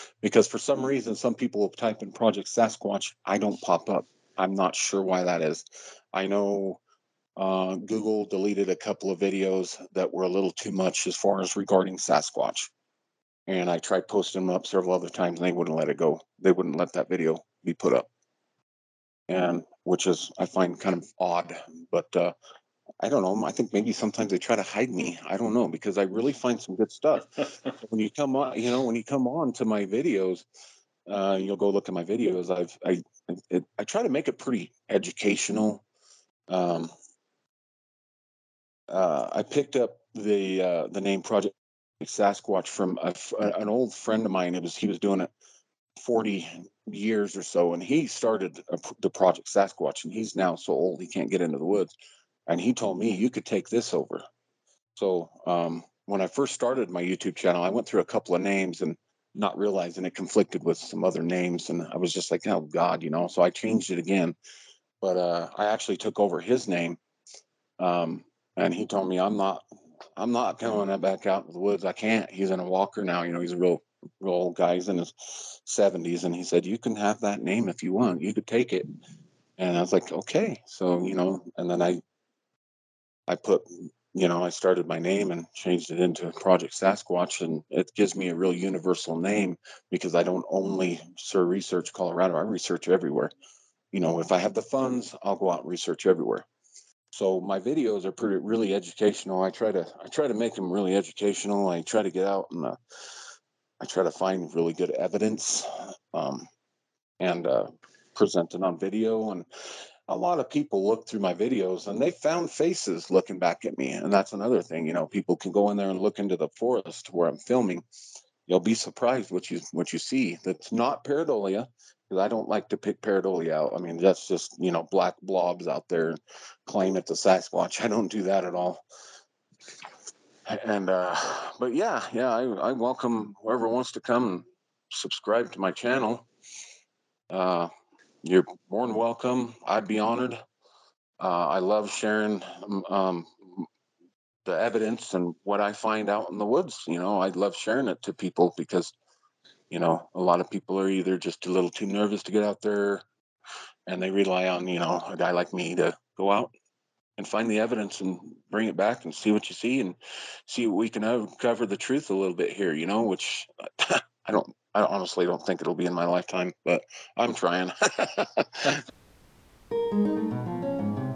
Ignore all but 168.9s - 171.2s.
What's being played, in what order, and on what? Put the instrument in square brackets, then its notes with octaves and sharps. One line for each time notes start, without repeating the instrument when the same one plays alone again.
[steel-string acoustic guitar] A#4
G#3
D#4
A3
B2
F3
C#4
G#2
C3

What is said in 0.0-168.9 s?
because for some reason some people will type in Project Sasquatch. I don't pop up. I'm not sure why that is. I know uh, Google deleted a couple of videos that were a little too much as far as regarding Sasquatch. And I tried posting them up several other times and they wouldn't let it go. They wouldn't let that video be put up. And which is, I find kind of odd. But uh, I don't know. I think maybe sometimes they try to hide me. I don't know because I really find some good stuff. when you come on, you know, when you come on to my videos, uh, you'll go look at my videos. I've I it, I try to make it pretty educational. Um, uh, I picked up the uh, the name Project Sasquatch from a, an old friend of mine. It was he was doing it forty years or so, and he started a, the Project Sasquatch, and he's now so old he can't get into the woods. And he told me you could take this over. So um, when I first started my YouTube channel, I went through a couple of names and not realizing it conflicted with some other names, and I was just like, oh God, you know. So I changed it again, but uh, I actually took over his name. Um, and he told me I'm not I'm not coming back out in the woods. I can't. He's in a walker now. You know, he's a real real old guy. He's in his seventies, and he said you can have that name if you want. You could take it. And I was like, okay. So you know, and then I I put you know I started my name and changed it into Project Sasquatch, and it gives me a real universal name because I don't only sir research Colorado. I research everywhere. You know, if I have the funds, I'll go out and research everywhere so my videos are pretty really educational i try to i try to make them really educational i try to get out and uh, i try to find really good evidence um, and uh, present it on video and a lot of people look through my videos and they found faces looking back at me and that's another thing you know people can go in there and look into the forest where i'm filming you'll be surprised what you what you see that's not pareidolia because I don't like to pick pareidolia out. I mean, that's just you know black blobs out there claim it's a Sasquatch. I don't do that at all. And uh, but yeah, yeah, I, I welcome whoever wants to come and subscribe to my channel. Uh, you're more than welcome. I'd be honored. Uh, I love sharing um, um, the evidence and what I find out in the woods. You know, I love sharing it to people because you know a lot of people are either just a little too nervous to get out there and they rely on you know a guy like me to go out and find the evidence and bring it back and see what you see and see what we can uncover the truth a little bit here you know which i don't i honestly don't think it'll be in my lifetime but i'm trying